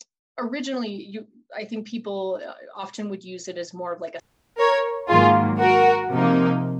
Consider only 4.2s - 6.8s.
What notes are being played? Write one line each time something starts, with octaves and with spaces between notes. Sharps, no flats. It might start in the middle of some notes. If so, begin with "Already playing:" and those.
A#4 C#5
G#2 D#3 F#3 A#3 F4 G#4
F#4 A#4
C3 F3 A#3 D#4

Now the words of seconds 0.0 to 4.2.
Originally, you, I think people uh, often would use it as more of like a